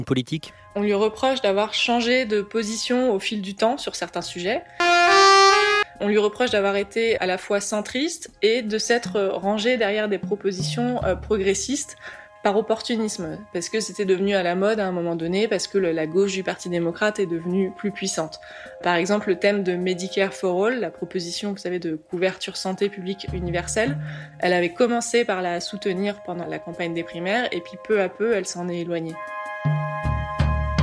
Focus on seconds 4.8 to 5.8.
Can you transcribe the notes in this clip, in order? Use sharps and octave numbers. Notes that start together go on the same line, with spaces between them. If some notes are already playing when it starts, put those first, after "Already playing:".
Already playing: F4
G4
G#4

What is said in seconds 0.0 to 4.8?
politique. On lui reproche d'avoir changé de position au fil du temps sur certains sujets.